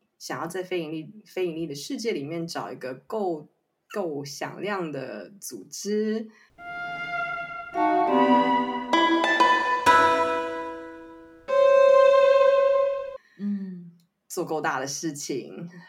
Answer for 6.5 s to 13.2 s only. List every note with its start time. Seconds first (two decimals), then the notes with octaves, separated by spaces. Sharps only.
6.63 F5
7.74 D#4 F#4 F5 A5
8.07 B3 C4 G4 D5 B5
8.93 E4
9.24 A5
9.40 B4
9.86 E4 B4
11.48 C5 C#5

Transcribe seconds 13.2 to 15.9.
嗯，做够大的事情，